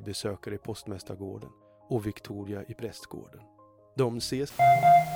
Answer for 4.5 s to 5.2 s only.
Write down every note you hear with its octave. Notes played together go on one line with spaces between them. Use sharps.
C3 F5
D#3
F5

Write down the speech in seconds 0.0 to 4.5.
besökare i Postmästargården och Victoria i prästgården. De ses